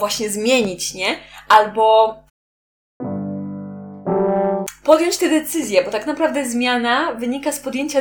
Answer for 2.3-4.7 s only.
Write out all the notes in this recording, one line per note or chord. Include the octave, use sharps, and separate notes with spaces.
G2 D3 B3
F#3 G3 G4 A4